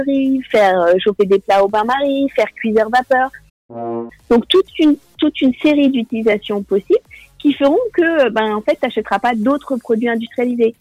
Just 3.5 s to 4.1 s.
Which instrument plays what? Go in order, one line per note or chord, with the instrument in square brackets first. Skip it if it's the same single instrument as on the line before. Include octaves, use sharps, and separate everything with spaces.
[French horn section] A#2